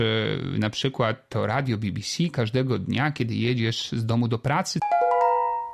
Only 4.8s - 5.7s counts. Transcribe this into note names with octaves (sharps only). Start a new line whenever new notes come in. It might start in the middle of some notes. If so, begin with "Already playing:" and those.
G#5
F5
B4
B5
A#5